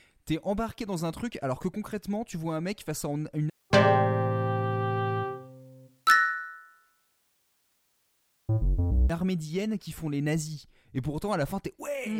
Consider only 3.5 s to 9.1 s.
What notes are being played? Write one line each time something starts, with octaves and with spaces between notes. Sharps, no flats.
A2 C3 E3 G#3 G4 C5 D5
E6 F#6 A6 A#6
A2
F#1
F2
B1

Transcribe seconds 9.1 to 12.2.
armée d'hyènes qui font les nazis. Et pourtant à la fin t'es ouais Mm.